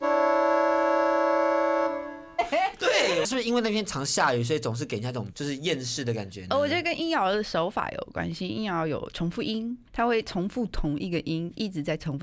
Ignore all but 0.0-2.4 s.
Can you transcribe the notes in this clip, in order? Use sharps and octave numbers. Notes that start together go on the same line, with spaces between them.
D4 E4 C#5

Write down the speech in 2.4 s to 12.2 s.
对，是不是因为那天常下雨，所以总是给人家一种就是厌世的感觉呢？呃，我觉得跟音摇的手法有关系。音摇有重复音，它会重复同一个音，一直在重复。